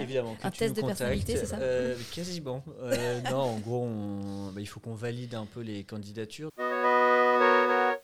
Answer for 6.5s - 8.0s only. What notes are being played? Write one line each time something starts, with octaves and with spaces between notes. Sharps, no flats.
B3 F#4 D#5
C#5
B4 D#5
A#4 C#5
A#4 C#5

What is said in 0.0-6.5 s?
évidemment que Un tu test de personnalité, c'est ça Euh, Quasiment. Euh, non, en gros, on- bah, il faut qu'on valide un peu les candidatures.